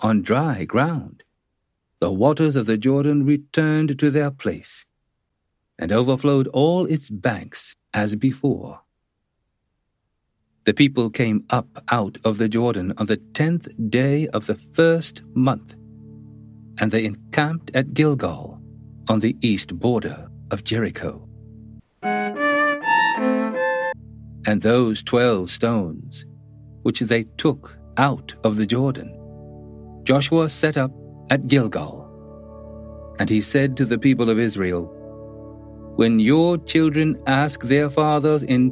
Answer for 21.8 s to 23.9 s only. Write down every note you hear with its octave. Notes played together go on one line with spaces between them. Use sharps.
G#3 F#5
D4 D5
A5 A#5
A3 C4
C5 A5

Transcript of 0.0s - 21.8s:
on dry ground, the waters of the Jordan returned to their place, and overflowed all its banks as before. The people came up out of the Jordan on the tenth day of the first month, and they encamped at Gilgal on the east border of Jericho.